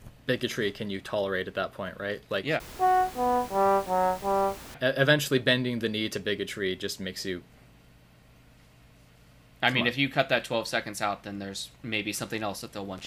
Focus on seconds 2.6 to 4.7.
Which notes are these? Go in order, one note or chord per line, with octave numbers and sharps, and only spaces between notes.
F#4
B3
G3
F#3
G3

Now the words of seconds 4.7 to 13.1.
e- eventually bending the knee to bigotry just makes you. I mean, on. if you cut that twelve seconds out, then there's maybe something else that they'll want